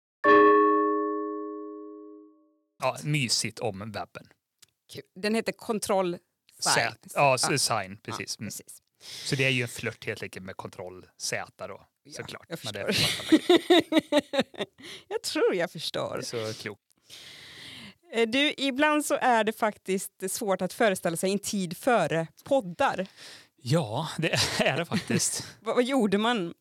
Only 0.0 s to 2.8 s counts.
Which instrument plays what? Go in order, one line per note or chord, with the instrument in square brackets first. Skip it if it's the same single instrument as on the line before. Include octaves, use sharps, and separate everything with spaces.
[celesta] D#4 G#4 D5 C#6 A6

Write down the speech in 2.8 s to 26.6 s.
ja, mysigt om webben. Kul. Den heter Kontroll Sät, ja, så sign, precis. Ja, Mm. precis. Så det är ju en flört helt enkelt med kontroll Z då, Ja, såklart. jag förstår. jag tror jag förstår. så klokt. Eh, Du, ibland så är det faktiskt svårt att föreställa sig en tid före poddar. Ja, det är det faktiskt. Vad, vad gjorde man?